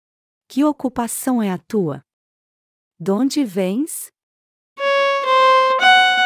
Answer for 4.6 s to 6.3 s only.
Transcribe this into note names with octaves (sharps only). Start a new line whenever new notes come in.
C#5
C5
F#5